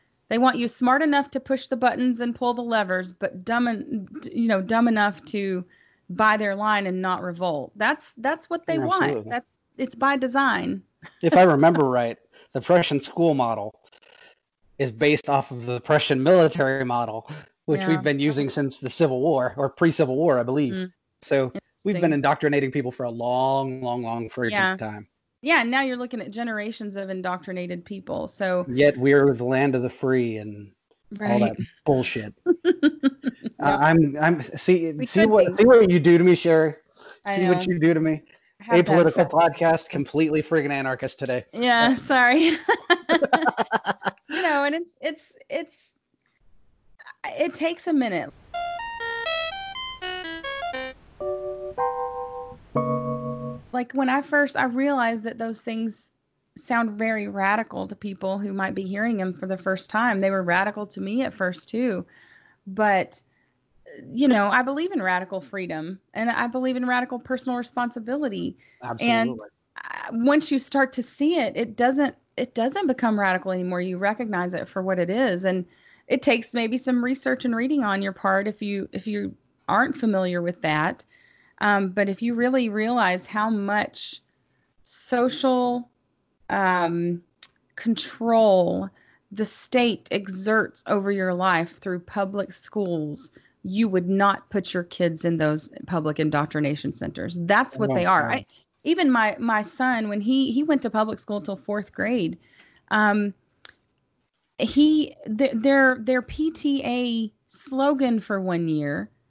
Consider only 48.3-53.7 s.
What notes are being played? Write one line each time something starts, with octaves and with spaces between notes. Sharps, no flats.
F5
A#5
A#4
E5
G5
C6
F#4
E4
C#5
F5
C4
F#4 D5
B4 G5 A#5 C6
C#3 A#3 B4 D#5 C#6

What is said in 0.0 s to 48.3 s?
they want you smart enough to push the buttons and pull the levers, but dumb, and you know, dumb enough to buy their line and not revolt. That's that's what they Absolutely. want. That's it's by design. if I remember right, the Prussian school model is based off of the Prussian military model, which yeah. we've been using since the Civil War or pre-Civil War, I believe. Mm. So we've been indoctrinating people for a long, long, long period yeah. of time. Yeah, and now you're looking at generations of indoctrinated people. So yet we're the land of the free and right. all that bullshit. yep. I'm I'm see we see what be. see what you do to me, Sherry. I see what you do to me. Apolitical podcast, completely freaking anarchist today. Yeah, sorry. you know, and it's it's it's it takes a minute.